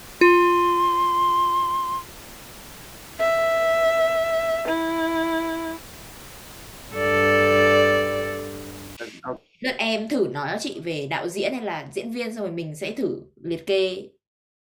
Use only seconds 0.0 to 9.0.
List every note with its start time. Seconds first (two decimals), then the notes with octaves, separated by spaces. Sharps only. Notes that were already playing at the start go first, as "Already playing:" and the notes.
0.21 F4 C6
3.19 E5
4.68 E4
6.93 G2 A4 D5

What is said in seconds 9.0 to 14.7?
Ờ, Lượt em thử nói cho chị về đạo diễn hay là diễn viên xong rồi mình sẽ thử liệt kê.